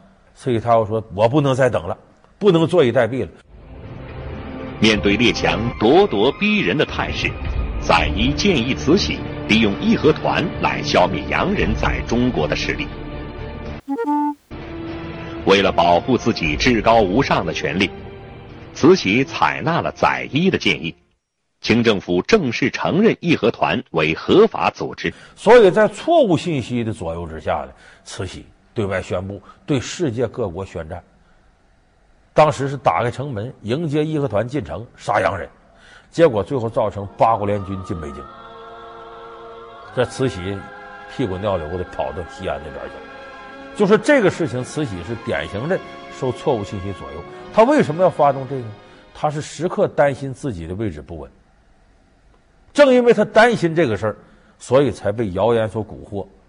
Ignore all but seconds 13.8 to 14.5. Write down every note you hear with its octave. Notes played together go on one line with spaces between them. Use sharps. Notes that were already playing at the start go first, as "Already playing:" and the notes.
C#4
A#4
D4